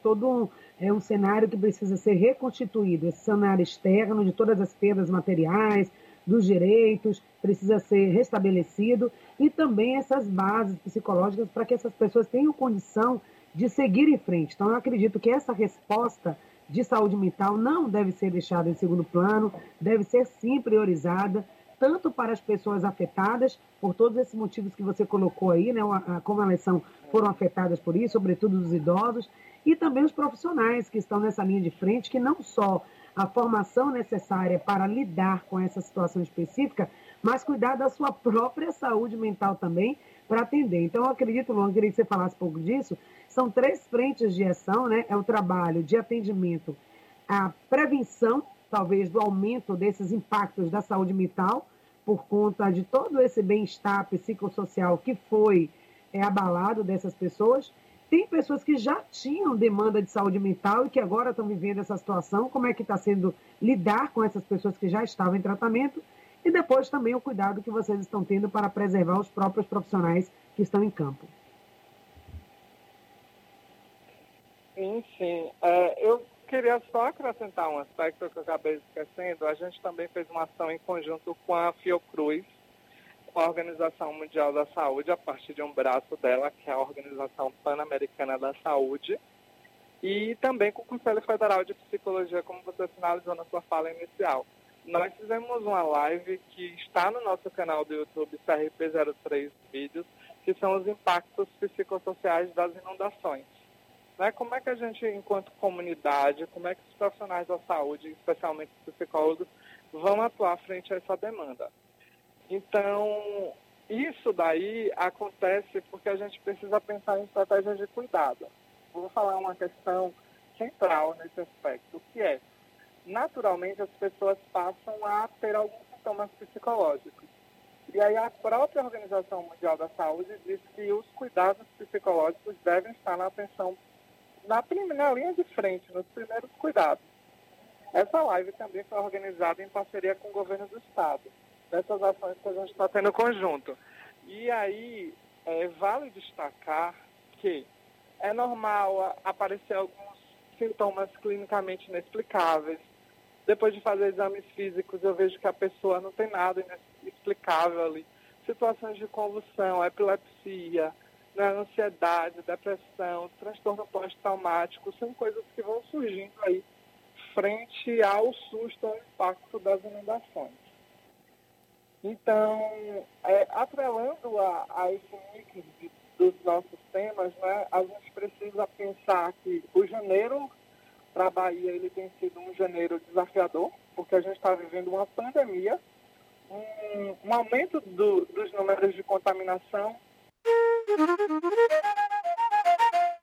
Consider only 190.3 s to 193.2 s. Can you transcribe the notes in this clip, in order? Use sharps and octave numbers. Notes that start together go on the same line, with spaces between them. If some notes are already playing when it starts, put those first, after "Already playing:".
A#4
G#4
D#4
F4
G#4
D#4
F4
G#4
A#4
D#5
G#5
G#5
G#5
F5
A#5
G#5
F5
A#5
F5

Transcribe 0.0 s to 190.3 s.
Todo um, é um cenário que precisa ser reconstituído. Esse cenário externo de todas as perdas materiais, dos direitos, precisa ser restabelecido e também essas bases psicológicas para que essas pessoas tenham condição de seguir em frente. Então, eu acredito que essa resposta de saúde mental não deve ser deixada em segundo plano, deve ser sim priorizada, tanto para as pessoas afetadas, por todos esses motivos que você colocou aí, né, como elas são, foram afetadas por isso, sobretudo os idosos, e também os profissionais que estão nessa linha de frente, que não só a formação necessária para lidar com essa situação específica, mas cuidar da sua própria saúde mental também para atender. Então, eu acredito, Luan, queria que você falasse um pouco disso, são três frentes de ação, né? É o trabalho de atendimento à prevenção, talvez, do aumento desses impactos da saúde mental, por conta de todo esse bem-estar psicossocial que foi é, abalado dessas pessoas. Tem pessoas que já tinham demanda de saúde mental e que agora estão vivendo essa situação. Como é que está sendo lidar com essas pessoas que já estavam em tratamento? E depois também o cuidado que vocês estão tendo para preservar os próprios profissionais que estão em campo. Sim, sim. É, eu queria só acrescentar um aspecto que eu acabei esquecendo. A gente também fez uma ação em conjunto com a Fiocruz, com a Organização Mundial da Saúde, a partir de um braço dela, que é a Organização Pan-Americana da Saúde, e também com o Conselho Federal de Psicologia, como você sinalizou na sua fala inicial. Nós fizemos uma live que está no nosso canal do YouTube, CRP03 Vídeos, que são os impactos psicossociais das inundações. Né? Como é que a gente, enquanto comunidade, como é que os profissionais da saúde, especialmente os psicólogos, vão atuar frente a essa demanda? Então, isso daí acontece porque a gente precisa pensar em estratégias de cuidado. Vou falar uma questão central nesse aspecto, que é, naturalmente, as pessoas passam a ter alguns sintomas psicológicos. E aí a própria Organização Mundial da Saúde diz que os cuidados psicológicos devem estar na atenção na, na linha de frente, nos primeiros cuidados. Essa live também foi organizada em parceria com o governo do estado, nessas ações que a gente está tendo conjunto. E aí, é, vale destacar que é normal aparecer alguns sintomas clinicamente inexplicáveis. Depois de fazer exames físicos, eu vejo que a pessoa não tem nada inexplicável ali. Situações de convulsão, epilepsia, né, ansiedade, depressão, transtorno pós-traumático, são coisas que vão surgindo aí frente ao susto, ao impacto das inundações. Então, é, atrelando a, a esse mix de, dos nossos temas, né, a gente precisa pensar que o janeiro para a Bahia ele tem sido um janeiro desafiador, porque a gente está vivendo uma pandemia, um, um aumento do, dos números de contaminação